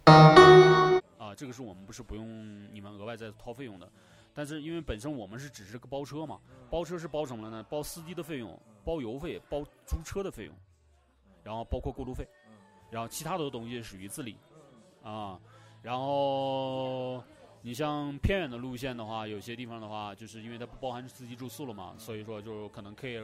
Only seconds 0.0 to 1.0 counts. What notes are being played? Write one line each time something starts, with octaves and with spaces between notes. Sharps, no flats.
D#3
F#4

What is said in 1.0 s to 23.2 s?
啊，这个是我们不是不用你们额外再掏费用的。但是因为本身我们是只是个包车嘛，包车是包什么呢？包司机的费用，包油费，包租车的费用，然后包括过路费，然后其他的东西属于自理。啊，然后你像偏远的路线的话，有些地方的话，就是因为它不包含司机住宿了嘛，所以说就可能客